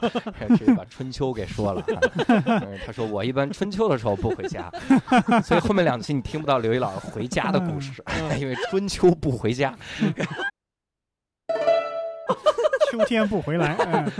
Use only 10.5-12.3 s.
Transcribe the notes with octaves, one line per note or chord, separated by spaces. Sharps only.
E5
A4
D5
E5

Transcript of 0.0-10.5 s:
直接把春秋给说了他说我一般春秋的时候不回家，所以后面两期你听不到刘一老师回家的故事，因为春秋不回家。